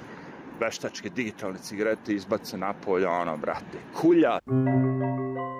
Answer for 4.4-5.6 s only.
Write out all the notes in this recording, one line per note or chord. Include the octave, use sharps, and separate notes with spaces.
C3 G4
D5 F5 A#5
G4
D5 F5 A#5
G4
C5 F5 C6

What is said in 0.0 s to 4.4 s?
veštačke digitalne cigarete izbace napolje, ono, brate, kulja